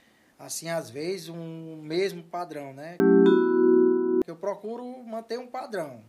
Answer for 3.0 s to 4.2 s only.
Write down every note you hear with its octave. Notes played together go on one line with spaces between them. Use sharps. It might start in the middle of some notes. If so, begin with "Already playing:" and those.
Already playing: F#3 A3 C#4 E4 G4
B3 E4 F#4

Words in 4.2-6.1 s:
Que eu procuro manter um padrão.